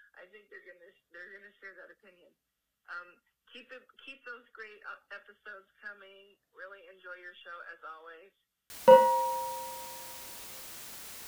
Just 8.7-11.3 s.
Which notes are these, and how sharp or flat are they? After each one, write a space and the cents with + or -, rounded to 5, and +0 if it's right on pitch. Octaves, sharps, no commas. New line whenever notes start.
C5 +0 A#5 +30